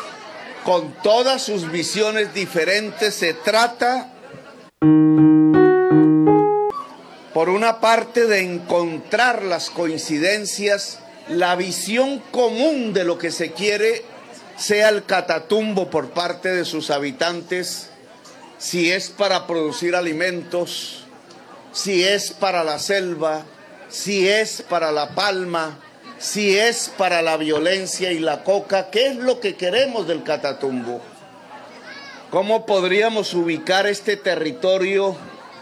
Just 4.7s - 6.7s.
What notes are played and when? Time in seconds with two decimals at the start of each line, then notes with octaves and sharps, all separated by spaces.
4.82 D#3
5.18 D#3
5.54 F#4
5.90 D#3
6.27 G#4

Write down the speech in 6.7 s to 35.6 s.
por una parte, de encontrar las coincidencias, la visión común de lo que se quiere sea el catatumbo por parte de sus habitantes, si es para producir alimentos, si es para la selva, si es para la palma, si es para la violencia y la coca, ¿qué es lo que queremos del Catatumbo? ¿Cómo podríamos ubicar este territorio